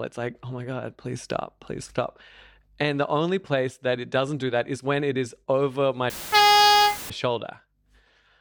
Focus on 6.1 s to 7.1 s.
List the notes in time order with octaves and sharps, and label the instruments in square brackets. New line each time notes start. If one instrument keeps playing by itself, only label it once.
[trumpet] G#4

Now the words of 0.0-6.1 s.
It's like, oh my god, please stop, please stop. And the only place that it doesn't do that is when it is over my